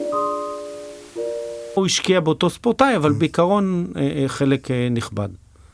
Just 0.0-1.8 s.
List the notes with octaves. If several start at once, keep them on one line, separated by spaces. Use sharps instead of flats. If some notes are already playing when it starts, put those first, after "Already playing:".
Already playing: D4 F4 G#4 D5
C6 D#6
F4 A#4 D5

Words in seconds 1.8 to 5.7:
הוא השקיע באותו ספורטאי, אבל בעיקרון אה, אה, חלק אה, נכבד.